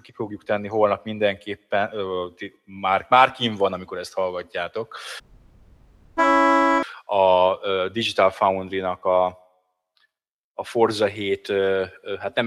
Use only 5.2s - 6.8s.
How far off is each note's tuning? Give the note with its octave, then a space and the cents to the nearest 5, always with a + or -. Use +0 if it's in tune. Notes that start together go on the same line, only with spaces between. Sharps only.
C#4 +0 E4 +5